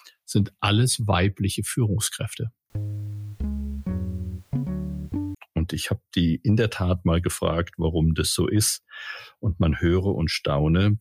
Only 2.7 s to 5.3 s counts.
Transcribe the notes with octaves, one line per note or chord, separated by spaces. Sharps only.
G#2
C#2 G#3
E2 G2 F#3
C#3 B3
D2 F#3
F#2 C4 D4